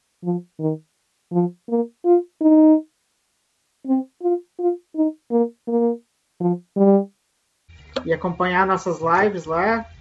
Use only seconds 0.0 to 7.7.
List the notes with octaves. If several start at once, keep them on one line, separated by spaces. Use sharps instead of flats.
F3
D#3
F3
A#3
F4
D#4
C4
F4
F4
D#4
A#3
A#3
F3
G3